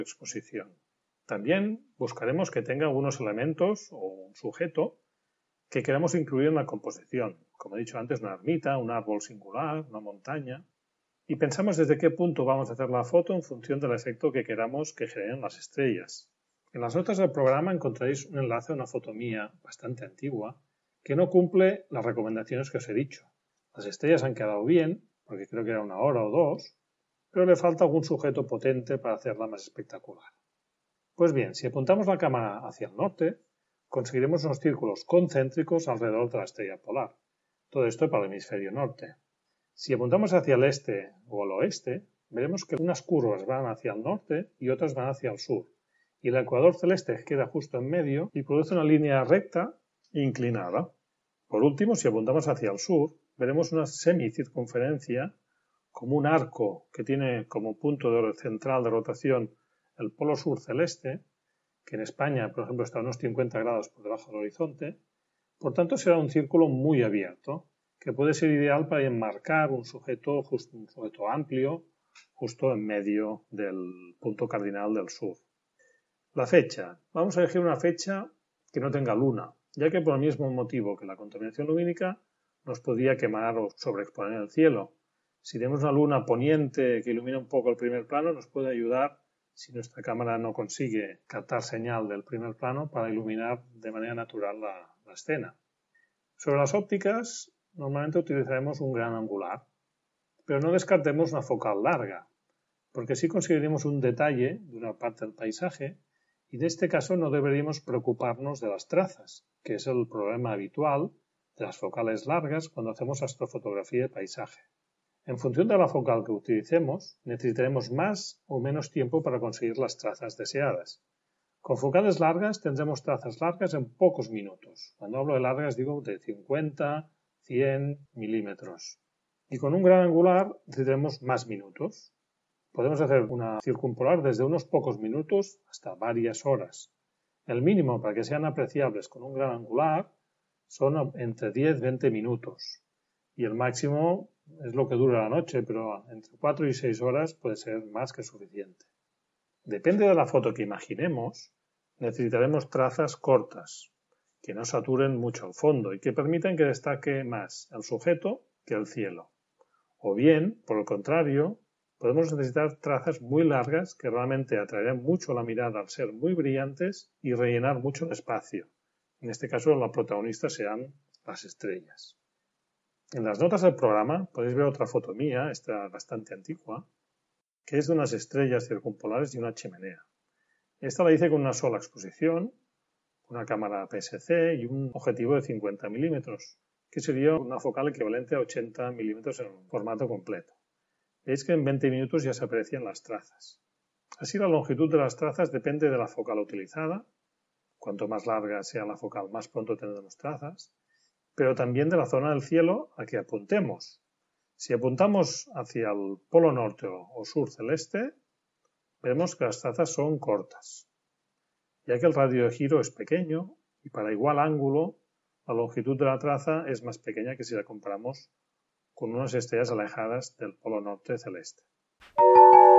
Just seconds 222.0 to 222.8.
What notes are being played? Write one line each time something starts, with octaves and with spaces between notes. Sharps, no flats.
F#4 B4 D5 A#5
A5
G#5